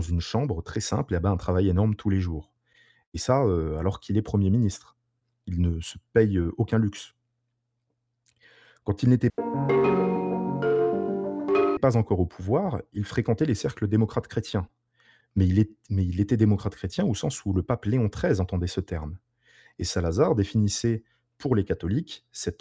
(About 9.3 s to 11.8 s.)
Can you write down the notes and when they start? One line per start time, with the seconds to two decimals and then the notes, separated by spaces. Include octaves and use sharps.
9.38 A#3
9.54 C#3
9.69 A#3 G4
9.84 F#3 G#4
10.00 A#3
10.16 F#3
10.31 A#3
10.47 C#3
10.62 F4 A4
10.78 F4
10.93 G3
11.08 G3
11.24 D4
11.39 D4
11.48 G4
11.55 F4 G#4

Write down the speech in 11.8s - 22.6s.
pas encore au pouvoir, il fréquentait les cercles démocrates chrétiens. Mais il, était démocrate chrétien au sens où le pape Léon XIII entendait ce terme. Et Salazar définissait pour les catholiques cette